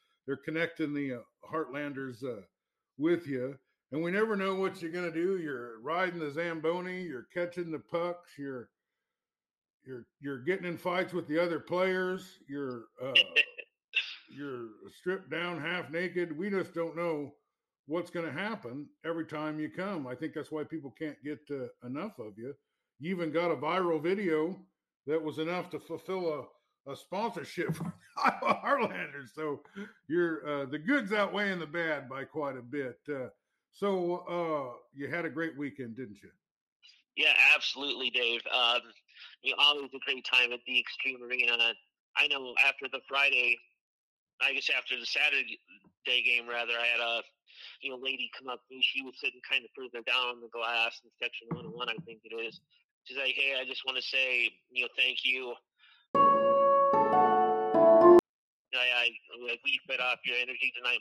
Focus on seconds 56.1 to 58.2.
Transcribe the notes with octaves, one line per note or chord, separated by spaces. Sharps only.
C#5
A4
F#5
E4
F4